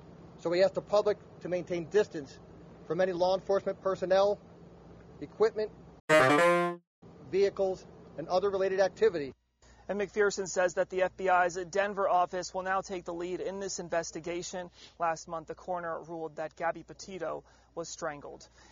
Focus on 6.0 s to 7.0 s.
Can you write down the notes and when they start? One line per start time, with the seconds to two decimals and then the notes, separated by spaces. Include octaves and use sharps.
6.10 D#3
6.19 C3
6.29 D3
6.38 F3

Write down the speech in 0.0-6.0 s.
so we ask the public to maintain distance from any law enforcement personnel, equipment,